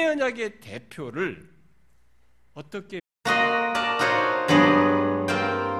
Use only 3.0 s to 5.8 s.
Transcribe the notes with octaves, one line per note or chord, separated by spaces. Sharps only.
A#3 F#4 D#5 C6
A#4 D5 A5
D#4 F4 F#4 C5 C#5
G2 F#3 G#3 B3 G#4 D5
A#3 C4 F4 C5 G5